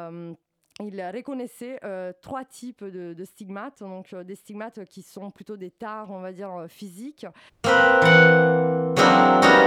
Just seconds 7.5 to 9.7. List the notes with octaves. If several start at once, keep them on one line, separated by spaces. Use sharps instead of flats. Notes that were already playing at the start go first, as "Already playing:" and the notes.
A#3 C4 B4
E3 F#5
F#3 G#3 A#3 C4 D4 E4
G3 A#3 B3 C#4 D#4 F#4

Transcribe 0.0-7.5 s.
il reconnaissait euh, trois types de, stigmates, donc euh, des stigmates qui sont plutôt des tares, on va dire, euh, physiques,